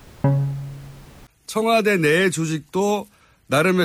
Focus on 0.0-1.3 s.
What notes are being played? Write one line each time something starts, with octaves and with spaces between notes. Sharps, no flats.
C#3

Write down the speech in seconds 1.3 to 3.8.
청와대 내 조직도 나름의